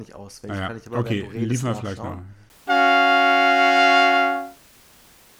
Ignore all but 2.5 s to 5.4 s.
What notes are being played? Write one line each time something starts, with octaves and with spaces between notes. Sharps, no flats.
C#4 F#4 F5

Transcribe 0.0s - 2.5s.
nicht aus. Ah, ja. okay, liefern wir vielleicht noch.